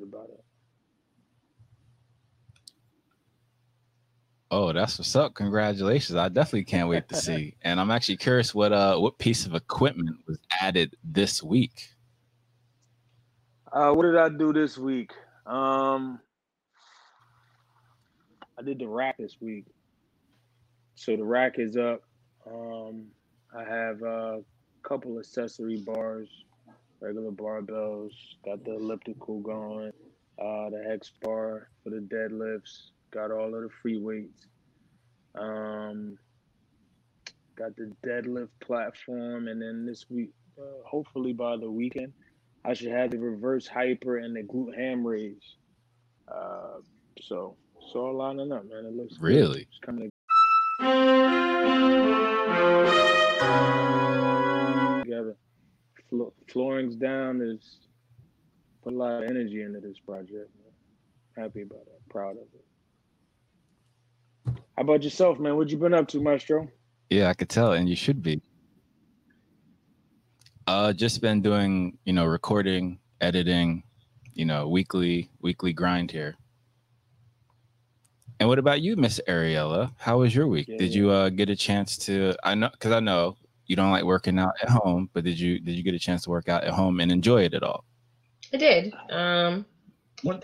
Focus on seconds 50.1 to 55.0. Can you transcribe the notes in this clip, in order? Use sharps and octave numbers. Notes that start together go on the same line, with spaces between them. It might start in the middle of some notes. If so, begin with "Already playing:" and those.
E6
C4
F4
C4
A3
F3
D#5
C3 C#4 B4 G#6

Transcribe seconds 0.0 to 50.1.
about it. Oh, that's what's up. Congratulations. I definitely can't wait to see. And I'm actually curious what uh what piece of equipment was added this week. Uh, what did I do this week? Um, I did the rack this week. So the rack is up. Um, I have a couple accessory bars, regular barbells. Got the elliptical going. Uh, the hex bar for the deadlifts. Got all of the free weights. Um, got the deadlift platform, and then this week, uh, hopefully by the weekend, I should have the reverse hyper and the glute ham raise. Uh, so it's all lining up, man. It looks good. Really? It's coming